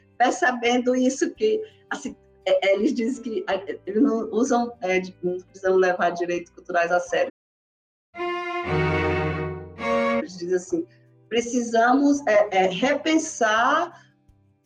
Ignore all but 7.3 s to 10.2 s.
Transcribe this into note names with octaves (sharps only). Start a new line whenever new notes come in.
F4
F2 D#3 F#4
A#3 C#5